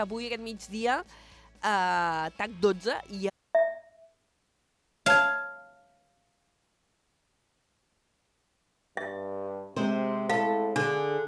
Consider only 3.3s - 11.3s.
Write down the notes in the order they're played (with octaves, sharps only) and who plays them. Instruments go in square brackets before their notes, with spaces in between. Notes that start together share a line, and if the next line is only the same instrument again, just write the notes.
[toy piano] E5
[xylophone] C#5 A5 G#6 [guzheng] F5
[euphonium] G2 [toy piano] E5
[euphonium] C3 [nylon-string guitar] G#3 C4 C5
[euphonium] A2 [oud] A4 [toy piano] F5
[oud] D3 [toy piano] D4 [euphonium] G#4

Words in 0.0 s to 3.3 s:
avui aquest migdia eh, TAC 12 i